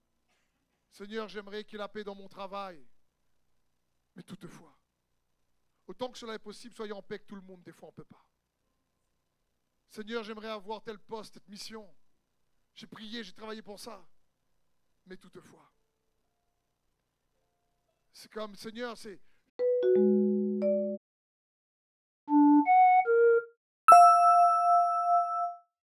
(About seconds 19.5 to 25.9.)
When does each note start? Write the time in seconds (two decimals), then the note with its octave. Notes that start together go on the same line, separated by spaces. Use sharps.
19.59 B4
19.83 F#4
19.96 G#3
20.62 D5
22.30 D4
22.66 F#5
23.06 A#4
23.88 F5 E6